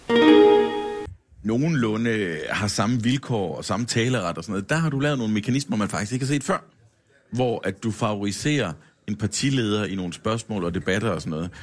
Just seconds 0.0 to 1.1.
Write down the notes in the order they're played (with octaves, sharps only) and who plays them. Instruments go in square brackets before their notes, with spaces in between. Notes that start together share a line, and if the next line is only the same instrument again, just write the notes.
[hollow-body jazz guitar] A#3
A#4
D#4
G#4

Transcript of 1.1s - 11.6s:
nogenlunde har samme vilkår og samme taleret og sådan noget. Der har du lavet nogle mekanismer, man faktisk ikke har set før. Hvor at du favoriserer en partileder i nogle spørgsmål og debatter og sådan noget.